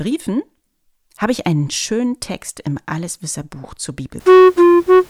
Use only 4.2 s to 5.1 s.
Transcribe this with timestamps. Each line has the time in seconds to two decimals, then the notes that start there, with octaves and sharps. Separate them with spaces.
4.26 F#4
4.57 F4
4.88 F#4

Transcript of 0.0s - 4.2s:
Briefen habe ich einen schönen Text im Alleswisserbuch zur Bibel